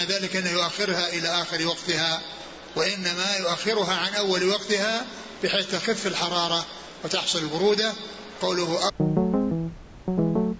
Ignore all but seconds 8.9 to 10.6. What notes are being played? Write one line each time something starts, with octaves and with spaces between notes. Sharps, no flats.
D#3 F#3
F#3 A3
G#3 C4
E3
F#3
E3 G#3
F#3 A3